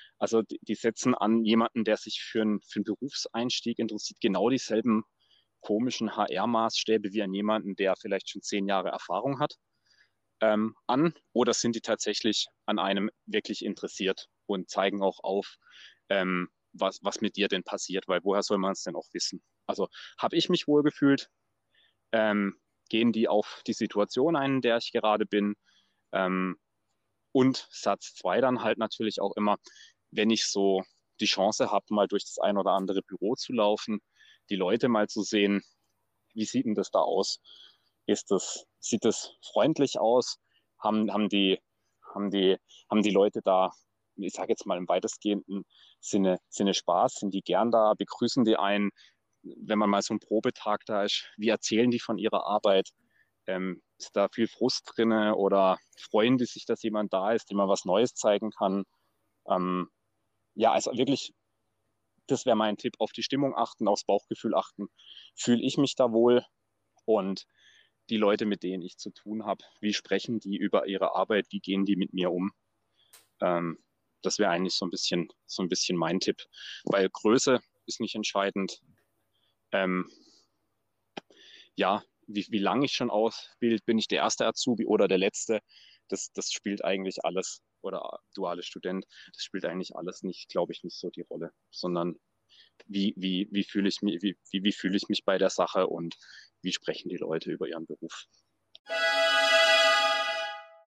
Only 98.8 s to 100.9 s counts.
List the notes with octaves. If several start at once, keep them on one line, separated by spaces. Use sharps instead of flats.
E5 G#5 D#6 F#6 G#6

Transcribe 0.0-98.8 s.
Also die, die setzen an jemanden, der sich für, ein, für einen Berufseinstieg interessiert, genau dieselben komischen HR-Maßstäbe wie an jemanden, der vielleicht schon zehn Jahre Erfahrung hat, ähm, an? Oder sind die tatsächlich an einem wirklich interessiert und zeigen auch auf, ähm, was, was mit dir denn passiert? Weil woher soll man es denn auch wissen? Also habe ich mich wohl gefühlt? Ähm, gehen die auf die Situation ein, in der ich gerade bin? Ähm, und Satz zwei dann halt natürlich auch immer, wenn ich so die Chance habe, mal durch das ein oder andere Büro zu laufen, die Leute mal zu sehen, wie sieht denn das da aus? Ist das, sieht das freundlich aus? Haben, haben die, haben die, haben die Leute da, ich sage jetzt mal im weitestgehenden Sinne, Sinne Spaß, sind die gern da, begrüßen die einen, wenn man mal so einen Probetag da ist, wie erzählen die von ihrer Arbeit? Ähm, ist da viel Frust drinne oder freuen die sich, dass jemand da ist, dem man was Neues zeigen kann? Ähm, ja, also wirklich das wäre mein Tipp, auf die Stimmung achten, aufs Bauchgefühl achten. Fühle ich mich da wohl? Und die Leute, mit denen ich zu tun habe, wie sprechen die über ihre Arbeit, wie gehen die mit mir um? Ähm, das wäre eigentlich so ein bisschen, so ein bisschen mein Tipp. Weil Größe ist nicht entscheidend. Ähm, ja, wie, wie lange ich schon ausbilde, bin ich der erste Azubi oder der letzte? Das, das spielt eigentlich alles oder duale Student, das spielt eigentlich alles nicht, glaube ich, nicht so die Rolle, sondern wie, wie, wie fühle ich mich, wie, wie, wie fühle ich mich bei der Sache und wie sprechen die Leute über ihren Beruf.